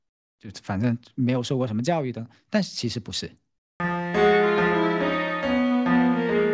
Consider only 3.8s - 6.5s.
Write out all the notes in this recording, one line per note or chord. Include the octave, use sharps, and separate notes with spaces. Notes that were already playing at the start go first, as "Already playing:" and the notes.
Already playing: F3
G#3 F#4
F4
F3
E4
C#4 D#4
B3 C#4
F3 B3
A#3
G#3